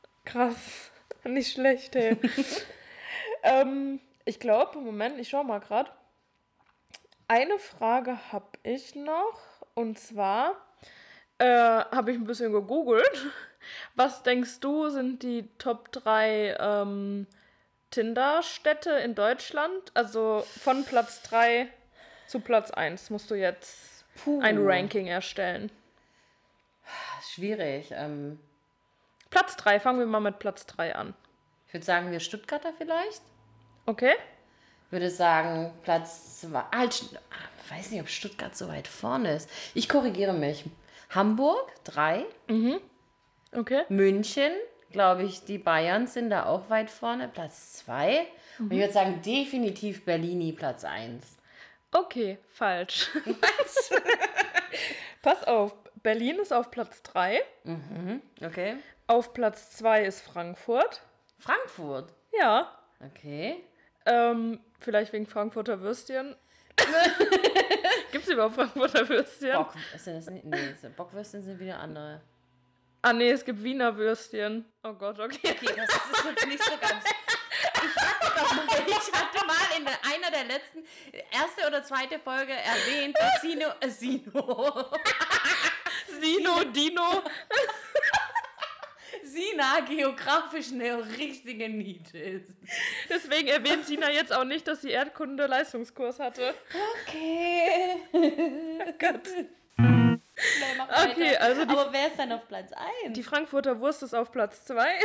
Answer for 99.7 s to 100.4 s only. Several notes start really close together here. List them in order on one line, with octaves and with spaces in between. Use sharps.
A#2 B3 D#3 E3 A#3